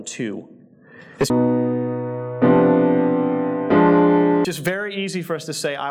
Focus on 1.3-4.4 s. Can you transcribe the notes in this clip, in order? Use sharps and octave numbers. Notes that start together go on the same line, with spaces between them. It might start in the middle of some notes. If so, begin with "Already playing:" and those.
Already playing: B2 B3 D#4
C3 F3 B3 D4
F3 G#3 D4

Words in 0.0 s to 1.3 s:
to. It's